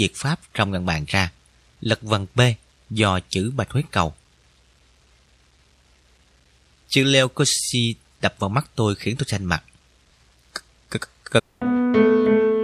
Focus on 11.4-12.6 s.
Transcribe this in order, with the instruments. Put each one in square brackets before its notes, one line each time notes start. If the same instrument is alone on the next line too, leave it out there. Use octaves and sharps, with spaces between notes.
[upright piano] B3
A3
A3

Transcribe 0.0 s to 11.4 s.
Việt Pháp trong ngăn bàn ra, lật vần B do chữ bạch huyết cầu. Chữ Leo Cosi đập vào mắt tôi khiến tôi xanh mặt. Có,